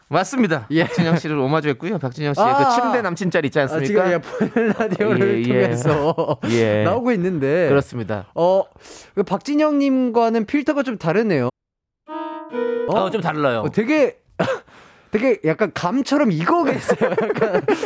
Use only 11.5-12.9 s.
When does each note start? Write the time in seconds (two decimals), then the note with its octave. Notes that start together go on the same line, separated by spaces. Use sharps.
12.08 D#4 E4
12.51 B3 A#4 B4